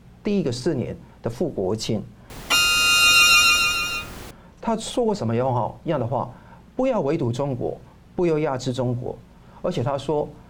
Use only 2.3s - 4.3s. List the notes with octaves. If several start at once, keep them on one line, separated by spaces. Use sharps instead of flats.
D#6 F6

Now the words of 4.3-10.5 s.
他说过什么样哈样的话？不要围堵中国，不要压制中国。而且他说，